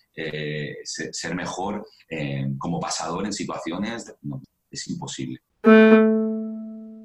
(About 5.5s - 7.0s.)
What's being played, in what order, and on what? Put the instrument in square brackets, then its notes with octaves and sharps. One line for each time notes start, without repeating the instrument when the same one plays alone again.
[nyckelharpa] A3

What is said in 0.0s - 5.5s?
eh, ser mejor eh, como pasador en situaciones. no, es imposible.